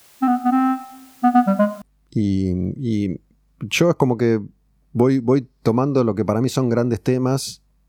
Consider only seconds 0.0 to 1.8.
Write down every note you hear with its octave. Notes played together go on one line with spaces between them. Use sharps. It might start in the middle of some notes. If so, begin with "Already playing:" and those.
C4
B3
B3
C4
B3
B3
G3
G#3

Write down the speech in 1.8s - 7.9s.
Y, yo es como que voy, voy tomando lo que para mí son grandes temas